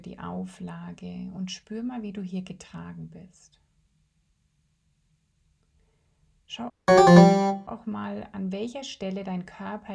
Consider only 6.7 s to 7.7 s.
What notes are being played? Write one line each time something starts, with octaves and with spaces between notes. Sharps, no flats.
F#3
G4
F3
G3